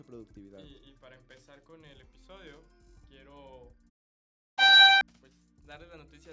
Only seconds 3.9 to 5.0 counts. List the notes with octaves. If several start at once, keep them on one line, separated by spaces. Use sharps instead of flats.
G5